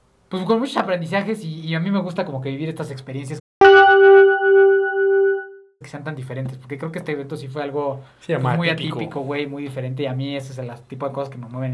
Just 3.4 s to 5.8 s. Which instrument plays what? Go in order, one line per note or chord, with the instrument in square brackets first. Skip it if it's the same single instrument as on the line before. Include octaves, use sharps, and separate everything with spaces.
[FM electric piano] G4 F#6